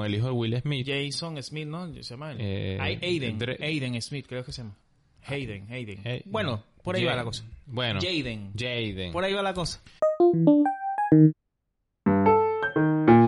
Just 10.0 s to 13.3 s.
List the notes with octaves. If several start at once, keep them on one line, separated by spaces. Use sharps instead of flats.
D#5
F4
E3
D4
G5
G#5
D#3
G2
A4
G6
D#3
A#2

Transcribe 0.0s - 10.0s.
el hijo de Will Smith. Jason Smith, ¿no? Se llama él. Eh, Aiden. Dre- Aiden Smith, creo que se llama. Hayden, Hayden. Eh, bueno, por ahí va la cosa. Bueno. Jaden. Jaden. Por ahí va la cosa.